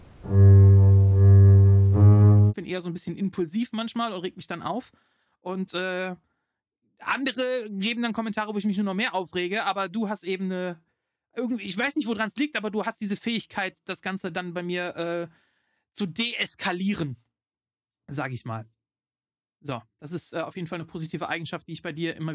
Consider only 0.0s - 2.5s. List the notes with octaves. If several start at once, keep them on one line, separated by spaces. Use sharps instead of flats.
G2
G2
G#2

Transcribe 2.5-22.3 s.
bin eher so ein bisschen impulsiv manchmal und reg mich dann auf. Und äh, andere geben dann Kommentare, wo ich mich nur noch mehr aufrege, aber du hast eben eine. Irgendwie, ich weiß nicht, woran es liegt, aber du hast diese Fähigkeit, das Ganze dann bei mir äh, zu deeskalieren. Sag ich mal. So, das ist äh, auf jeden Fall eine positive Eigenschaft, die ich bei dir immer